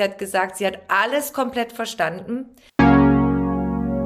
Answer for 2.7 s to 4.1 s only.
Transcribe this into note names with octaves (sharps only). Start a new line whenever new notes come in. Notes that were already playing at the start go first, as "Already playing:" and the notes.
C#2 C#3 F#3 A#3 C#4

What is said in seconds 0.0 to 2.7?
hat gesagt, sie hat alles komplett verstanden.